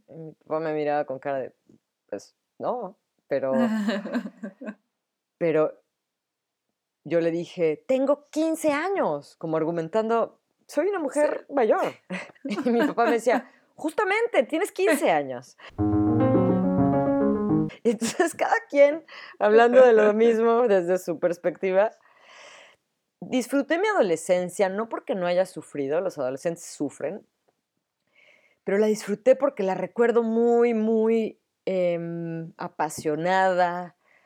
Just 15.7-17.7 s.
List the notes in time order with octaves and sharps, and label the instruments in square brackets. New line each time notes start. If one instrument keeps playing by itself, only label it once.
[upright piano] G#2
G#2
A#2
C4
F#3
F#3
C#4
C#3
C#4
C#4
G#3
G#3
D#3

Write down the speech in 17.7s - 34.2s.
Y entonces cada quien hablando de lo mismo desde su perspectiva. Disfruté mi adolescencia, no porque no haya sufrido, los adolescentes sufren, pero la disfruté porque la recuerdo muy, muy em, apasionada,